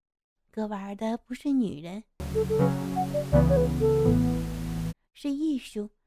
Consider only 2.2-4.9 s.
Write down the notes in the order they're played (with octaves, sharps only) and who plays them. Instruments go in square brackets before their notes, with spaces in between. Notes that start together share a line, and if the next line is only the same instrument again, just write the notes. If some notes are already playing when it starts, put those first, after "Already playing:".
Already playing: [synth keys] D2 C#3 F#3
[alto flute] A4
A4
[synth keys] C#3 F#3 C#4 [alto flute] B4
[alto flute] F#5
D5
[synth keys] C#2 C#3 E3 B3 [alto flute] D5
[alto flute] C#5
B4
A4
[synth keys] A1 A2 E3 B3